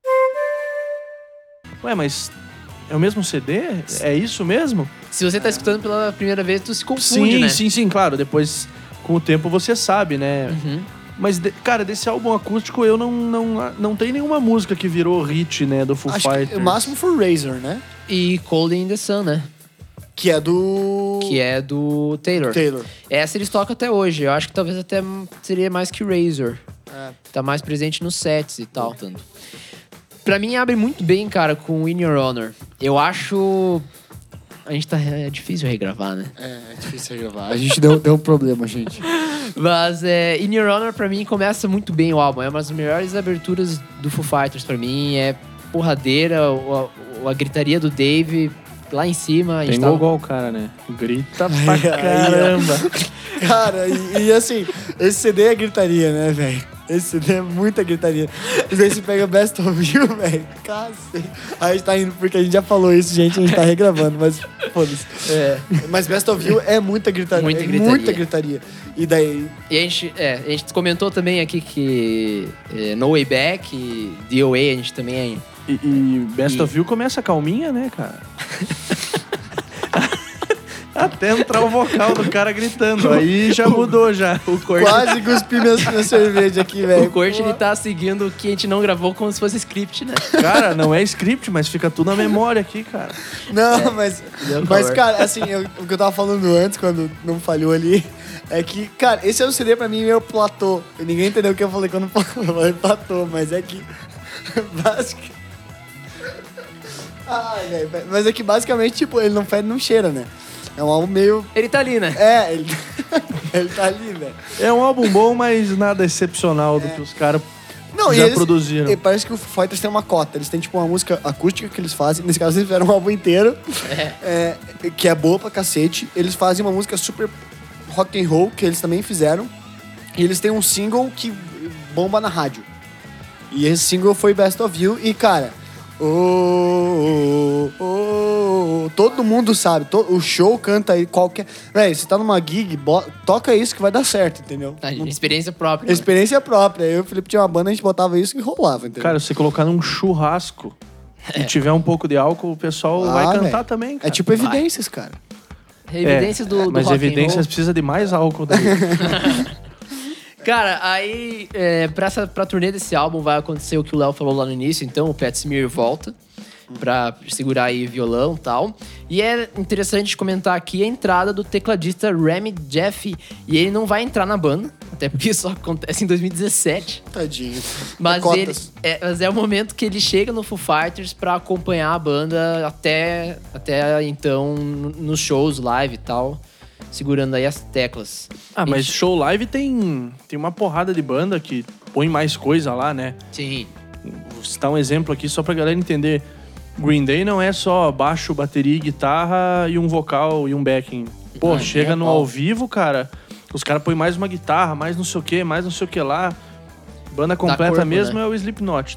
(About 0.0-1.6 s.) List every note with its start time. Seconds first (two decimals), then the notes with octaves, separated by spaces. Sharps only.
0.05 C5
0.34 D5